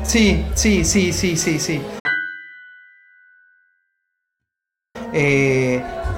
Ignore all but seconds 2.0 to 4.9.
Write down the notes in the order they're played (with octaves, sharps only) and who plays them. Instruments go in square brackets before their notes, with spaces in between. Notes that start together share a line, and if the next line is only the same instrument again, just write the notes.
[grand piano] F#6 G6 B6